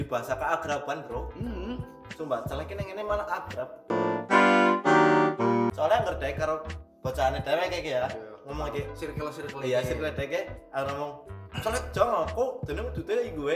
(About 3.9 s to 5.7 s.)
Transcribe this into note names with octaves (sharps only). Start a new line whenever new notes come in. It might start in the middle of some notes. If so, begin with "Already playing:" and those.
Already playing: A2 F3 A#3 D4
G3 B3 D4 F4
D#3 F#3 A#3 D4 G4
A#2 G3